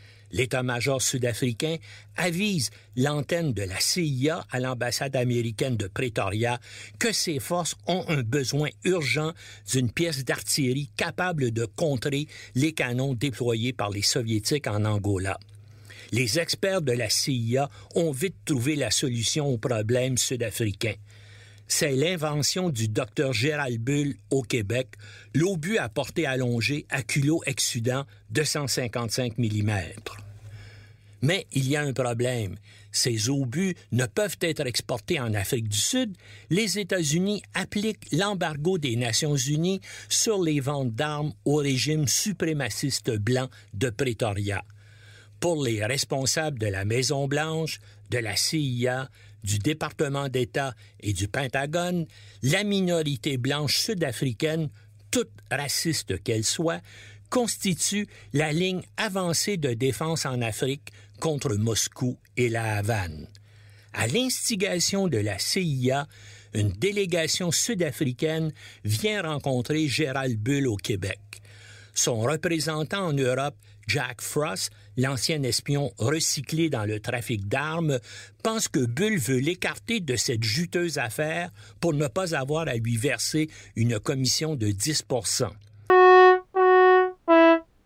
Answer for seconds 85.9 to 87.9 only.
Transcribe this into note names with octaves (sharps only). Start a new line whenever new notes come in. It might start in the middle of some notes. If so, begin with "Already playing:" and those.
Already playing: F#4
F#4
E4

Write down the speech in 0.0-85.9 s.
L'état-major sud-africain avise l'antenne de la CIA à l'ambassade américaine de Pretoria que ses forces ont un besoin urgent d'une pièce d'artillerie capable de contrer les canons déployés par les soviétiques en Angola. Les experts de la CIA ont vite trouvé la solution au problème sud-africain c'est l'invention du docteur Gérald Bull au Québec, l'obus à portée allongée à culot exsudant de 155 mm. Mais il y a un problème. Ces obus ne peuvent être exportés en Afrique du Sud. Les États-Unis appliquent l'embargo des Nations Unies sur les ventes d'armes au régime suprémaciste blanc de Pretoria. Pour les responsables de la Maison-Blanche, de la CIA, du département d'État et du Pentagone, la minorité blanche sud-africaine, toute raciste qu'elle soit, constitue la ligne avancée de défense en Afrique contre Moscou et la Havane. À l'instigation de la CIA, une délégation sud-africaine vient rencontrer Gérald Bull au Québec. Son représentant en Europe, Jack Frost, l'ancien espion recyclé dans le trafic d'armes, pense que Bull veut l'écarter de cette juteuse affaire pour ne pas avoir à lui verser une commission de 10%